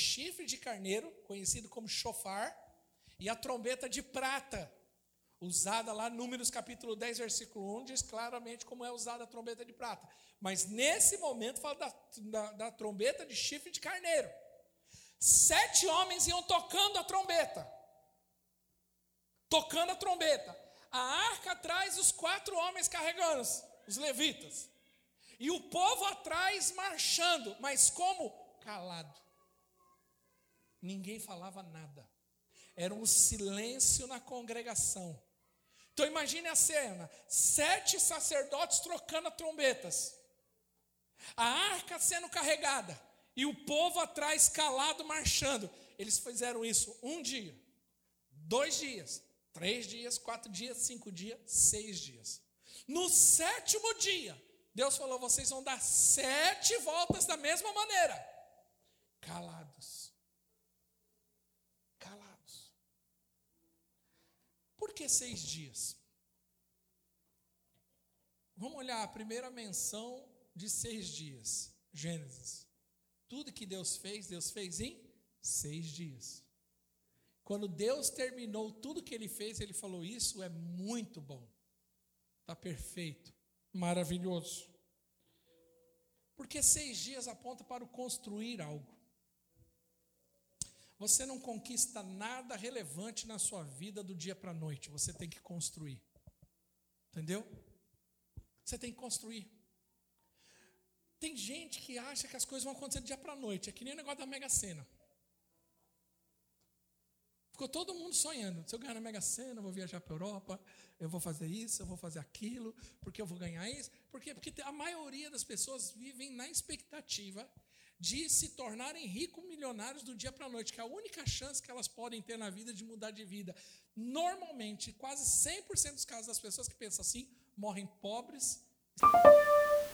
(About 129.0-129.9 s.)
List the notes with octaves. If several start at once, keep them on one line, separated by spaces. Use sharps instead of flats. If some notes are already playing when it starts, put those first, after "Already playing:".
D6
F5
D5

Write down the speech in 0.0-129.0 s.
chifre de carneiro, conhecido como chofar, e a trombeta de prata, usada lá Números capítulo 10, versículo 1, diz claramente como é usada a trombeta de prata. Mas nesse momento fala da, da, da trombeta de chifre de carneiro. Sete homens iam tocando a trombeta. Tocando a trombeta. A arca atrás, os quatro homens carregando, os levitas. E o povo atrás marchando, mas como? Calado. Ninguém falava nada. Era um silêncio na congregação. Então imagine a cena: sete sacerdotes trocando trombetas, a arca sendo carregada, e o povo atrás calado marchando. Eles fizeram isso um dia, dois dias, três dias, quatro dias, cinco dias, seis dias. No sétimo dia, Deus falou: vocês vão dar sete voltas da mesma maneira, calados. Calados. Por que seis dias? Vamos olhar a primeira menção de seis dias, Gênesis. Tudo que Deus fez, Deus fez em seis dias. Quando Deus terminou tudo que ele fez, ele falou: Isso é muito bom, está perfeito maravilhoso. Porque seis dias aponta para o construir algo. Você não conquista nada relevante na sua vida do dia para a noite, você tem que construir. Entendeu? Você tem que construir. Tem gente que acha que as coisas vão acontecer do dia para a noite, é que nem o negócio da Mega Sena. Ficou todo mundo sonhando. Se eu ganhar na Mega Sena, eu vou viajar para a Europa, eu vou fazer isso, eu vou fazer aquilo, porque eu vou ganhar isso. Por quê? Porque a maioria das pessoas vivem na expectativa de se tornarem ricos milionários do dia para a noite, que é a única chance que elas podem ter na vida de mudar de vida. Normalmente, quase 100% dos casos das pessoas que pensam assim morrem pobres e